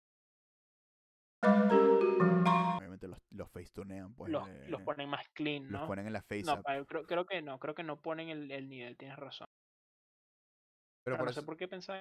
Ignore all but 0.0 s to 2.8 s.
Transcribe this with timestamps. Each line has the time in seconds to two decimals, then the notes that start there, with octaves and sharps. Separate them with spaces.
1.43 G3 G#3 B4 D#5 B5 D6
1.70 C#4 G4 A#4 A#5
2.01 F#4
2.20 E3 F3 G3
2.46 F5 A#5 C6 C#6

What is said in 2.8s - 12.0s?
obviamente los, los facetunean, pues los, eh, los ponen más clean, los ¿no? ponen en la face No, creo, creo que no, creo que no ponen el, el nivel, tienes razón. Pero Pero por no eso, sé por qué pensaba